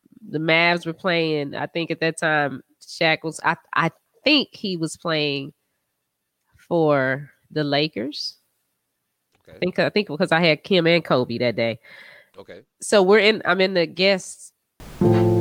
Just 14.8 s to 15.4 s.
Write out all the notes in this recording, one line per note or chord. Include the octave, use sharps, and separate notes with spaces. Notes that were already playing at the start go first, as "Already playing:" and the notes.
A2 F3